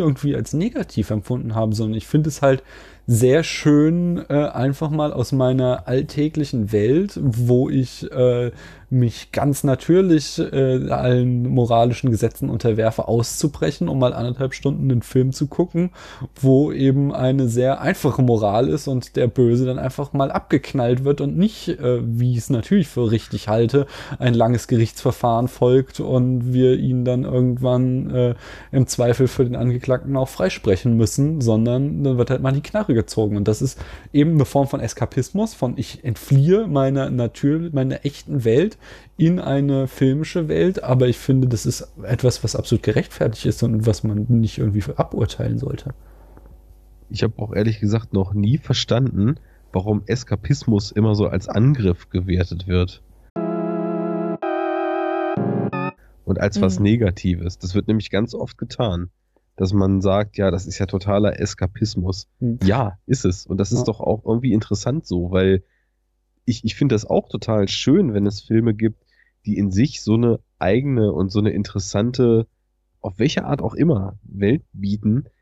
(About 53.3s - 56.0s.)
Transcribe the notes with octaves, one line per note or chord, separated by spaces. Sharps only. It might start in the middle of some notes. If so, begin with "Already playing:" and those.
F3 G#3 E4
E4 F#4 D#5 G5
A#2 C#3 F3 G3 G#3
C#3 F#3 A5 D#6